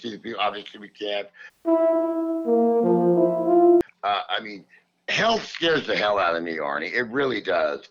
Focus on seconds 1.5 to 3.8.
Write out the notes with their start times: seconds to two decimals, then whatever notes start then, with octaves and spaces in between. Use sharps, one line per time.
1.66 E4
1.96 E4
2.46 A#3
2.83 F3
3.17 E4
3.46 F4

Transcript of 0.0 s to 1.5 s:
see the future. Obviously, we can't.